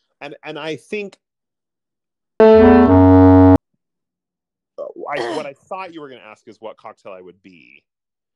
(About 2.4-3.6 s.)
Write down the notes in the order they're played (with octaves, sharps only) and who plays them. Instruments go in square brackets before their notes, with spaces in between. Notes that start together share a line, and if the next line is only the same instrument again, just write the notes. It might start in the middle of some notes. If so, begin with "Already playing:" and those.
Already playing: [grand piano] A3
[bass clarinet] E2
F#2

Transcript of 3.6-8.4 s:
uh, I, what I thought you were going to ask is what cocktail I would be,